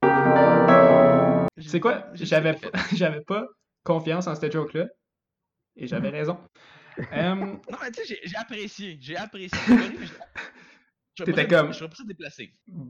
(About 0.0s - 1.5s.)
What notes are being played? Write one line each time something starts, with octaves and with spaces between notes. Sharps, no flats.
C#3 G4 A#4
F2
A#4 D5
E3
F2 C#5 E5
C#3
F2